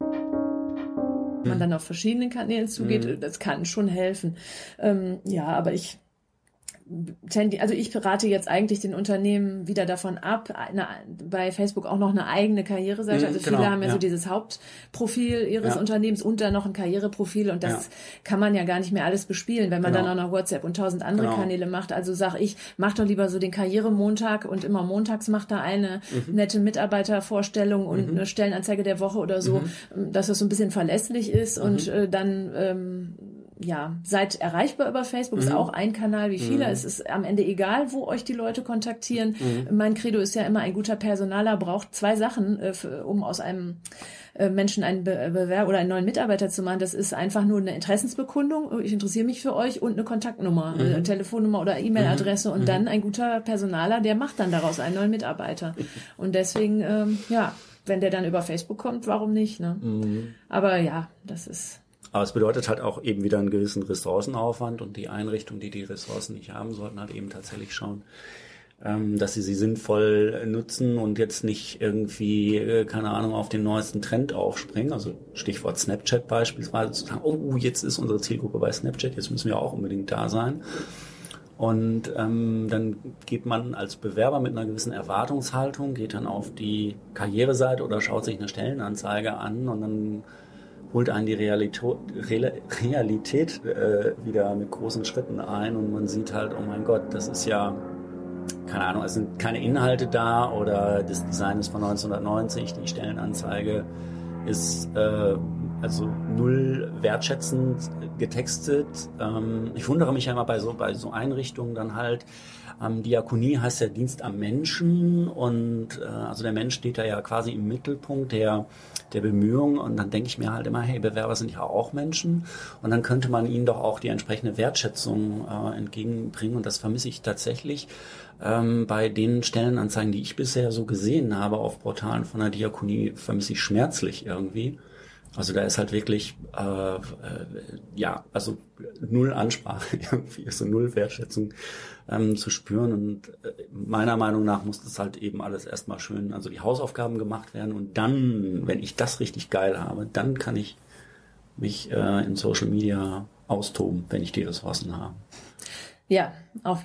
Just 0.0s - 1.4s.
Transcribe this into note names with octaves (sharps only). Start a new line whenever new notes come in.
C#4 D#4
C#4 D#4
C4 D4